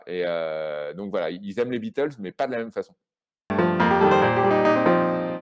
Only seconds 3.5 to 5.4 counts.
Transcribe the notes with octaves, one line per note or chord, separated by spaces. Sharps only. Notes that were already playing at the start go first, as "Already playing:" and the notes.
Already playing: G2 A3
F3
F2 A#3
G4
D#3 G3 A4
C5
A#2 C5
G4
G3
D#4
A#2 D#4
C4
F3 C4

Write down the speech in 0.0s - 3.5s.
Et donc voilà, ils aiment les Beatles, mais pas de la même façon.